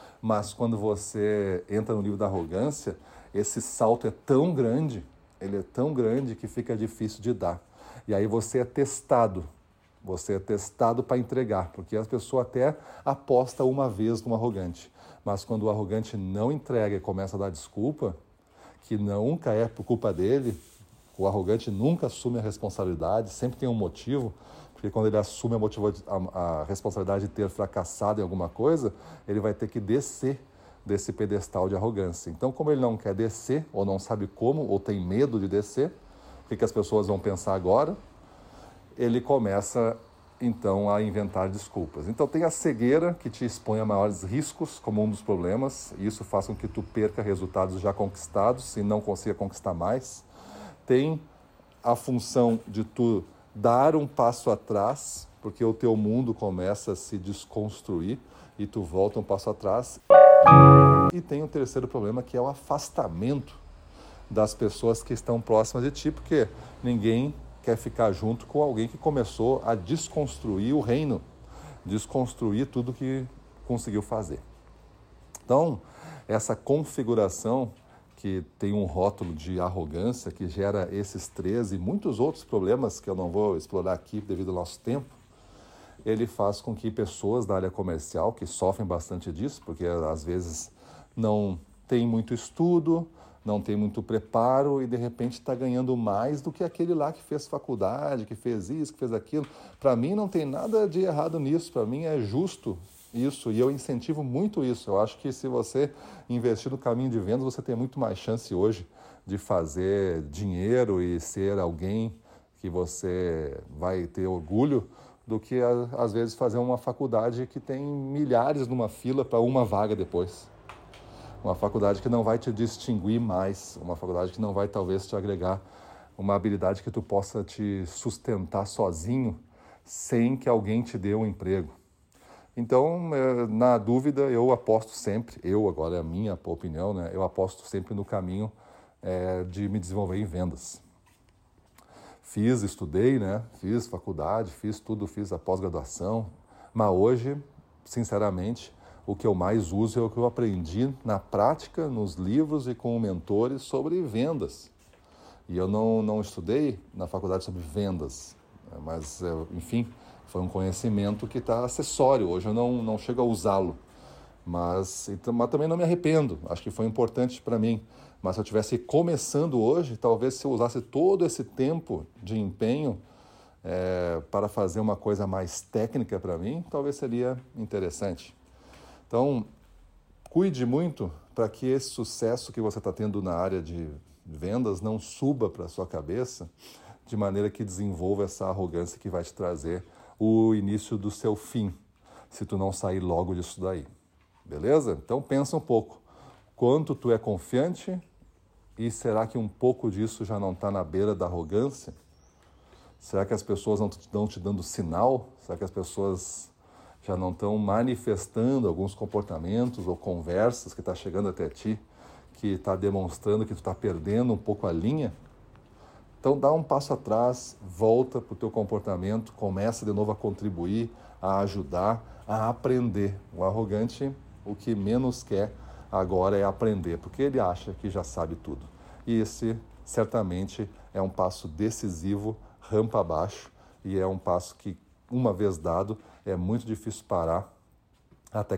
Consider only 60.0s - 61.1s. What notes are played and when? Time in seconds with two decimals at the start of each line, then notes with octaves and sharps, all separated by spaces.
60.10 C#5 D5 F#5
60.46 F#2 C#3 E3 G#5 D6 D#6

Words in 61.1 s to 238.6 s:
E tem o terceiro problema que é o afastamento das pessoas que estão próximas de ti, porque ninguém quer ficar junto com alguém que começou a desconstruir o reino, desconstruir tudo que conseguiu fazer. Então, essa configuração que tem um rótulo de arrogância que gera esses três e muitos outros problemas que eu não vou explorar aqui devido ao nosso tempo, ele faz com que pessoas da área comercial que sofrem bastante disso, porque às vezes não tem muito estudo, não tem muito preparo e de repente está ganhando mais do que aquele lá que fez faculdade, que fez isso, que fez aquilo. Para mim não tem nada de errado nisso, para mim é justo isso e eu incentivo muito isso. Eu acho que se você investir no caminho de vendas, você tem muito mais chance hoje de fazer dinheiro e ser alguém que você vai ter orgulho do que às vezes fazer uma faculdade que tem milhares numa fila para uma vaga depois. Uma faculdade que não vai te distinguir mais, uma faculdade que não vai talvez te agregar uma habilidade que tu possa te sustentar sozinho sem que alguém te dê um emprego. Então, é, na dúvida, eu aposto sempre, eu agora é a minha opinião, né? Eu aposto sempre no caminho é, de me desenvolver em vendas. Fiz, estudei, né? Fiz faculdade, fiz tudo, fiz a pós-graduação, mas hoje, sinceramente, o que eu mais uso é o que eu aprendi na prática, nos livros e com mentores sobre vendas. E eu não, não estudei na faculdade sobre vendas, mas, é, enfim, foi um conhecimento que está acessório. Hoje eu não, não chego a usá-lo. Mas, então, mas também não me arrependo. Acho que foi importante para mim. Mas se eu estivesse começando hoje, talvez se eu usasse todo esse tempo de empenho, é, para fazer uma coisa mais técnica para mim, talvez seria interessante. Então, cuide muito para que esse sucesso que você está tendo na área de vendas não suba para sua cabeça de maneira que desenvolva essa arrogância que vai te trazer o início do seu fim, se tu não sair logo disso daí. Beleza? Então pensa um pouco. Quanto tu é confiante e será que um pouco disso já não está na beira da arrogância? Será que as pessoas não estão te dando sinal? Será que as pessoas já não estão manifestando alguns comportamentos ou conversas que está chegando até ti, que está demonstrando que tu está perdendo um pouco a linha? Então dá um passo atrás, volta para o teu comportamento, começa de novo a contribuir, a ajudar, a aprender. O arrogante, o que menos quer agora é aprender, porque ele acha que já sabe tudo. E esse certamente é um passo decisivo, rampa abaixo, e é um passo que, uma vez dado, é muito difícil parar até